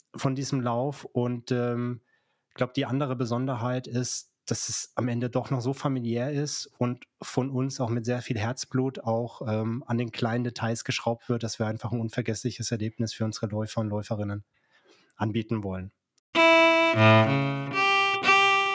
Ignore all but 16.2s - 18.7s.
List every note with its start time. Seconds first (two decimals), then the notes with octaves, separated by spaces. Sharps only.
16.35 E4
16.97 A2
17.28 C#3
17.74 G4
18.24 G4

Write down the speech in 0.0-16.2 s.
von diesem Lauf. Und ähm, ich glaube, die andere Besonderheit ist, dass es am Ende doch noch so familiär ist und von uns auch mit sehr viel Herzblut auch ähm, an den kleinen Details geschraubt wird, dass wir einfach ein unvergessliches Erlebnis für unsere Läufer und Läuferinnen anbieten wollen.